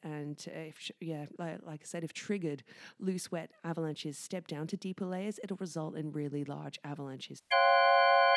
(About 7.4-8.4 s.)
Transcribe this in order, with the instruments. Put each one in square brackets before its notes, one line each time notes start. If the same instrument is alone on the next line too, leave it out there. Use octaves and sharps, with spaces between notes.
[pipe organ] C#5 F5 G5 C6 F#6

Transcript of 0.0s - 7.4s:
And if, yeah, like, like I said, if triggered, loose, wet avalanches step down to deeper layers, it'll result in really large avalanches.